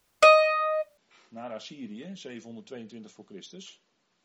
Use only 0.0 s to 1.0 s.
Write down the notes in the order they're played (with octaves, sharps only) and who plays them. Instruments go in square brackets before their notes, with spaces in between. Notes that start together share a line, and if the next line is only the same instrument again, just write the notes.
[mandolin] D#5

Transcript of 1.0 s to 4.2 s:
naar Assyrië, 722 voor Christus.